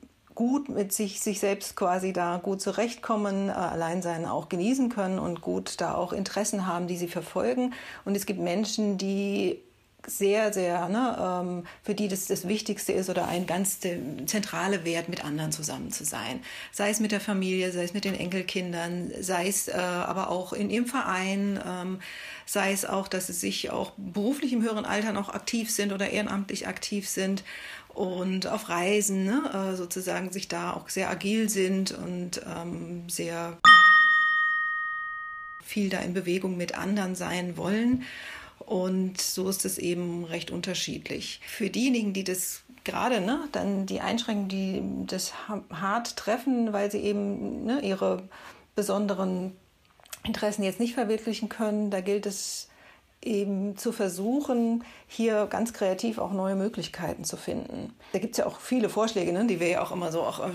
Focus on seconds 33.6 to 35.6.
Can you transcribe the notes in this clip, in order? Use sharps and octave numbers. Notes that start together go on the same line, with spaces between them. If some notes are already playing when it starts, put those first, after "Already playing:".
D#6 A#6 G7